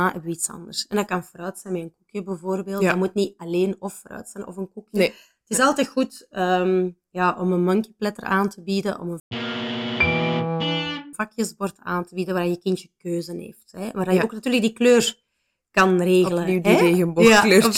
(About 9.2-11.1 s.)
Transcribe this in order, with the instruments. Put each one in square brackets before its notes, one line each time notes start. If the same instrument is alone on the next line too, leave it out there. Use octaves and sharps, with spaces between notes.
[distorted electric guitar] B2 A#3
[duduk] E3 [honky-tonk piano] D7
[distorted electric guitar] D4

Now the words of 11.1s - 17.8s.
vakjesbord aan te bieden waar je kindje keuze heeft. Hè? Waar je ook natuurlijk die kleur kan regelen. Opnieuw die regenboogkleurtjes.